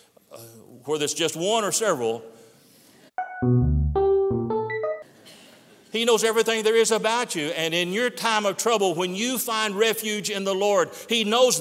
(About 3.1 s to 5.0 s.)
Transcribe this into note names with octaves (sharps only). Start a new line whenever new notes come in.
F#5
B2
D2
G4
A#2
A4
B6
D#5